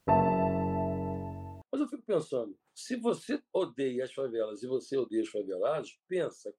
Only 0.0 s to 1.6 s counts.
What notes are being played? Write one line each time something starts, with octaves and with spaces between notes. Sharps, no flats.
F#1 E5 A5